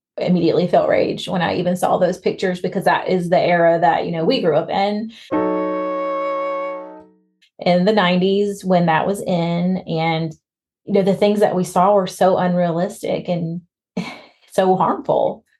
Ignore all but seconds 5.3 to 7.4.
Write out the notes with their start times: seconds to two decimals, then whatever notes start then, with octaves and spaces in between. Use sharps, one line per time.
5.32 F#3 D#4 A4 C#5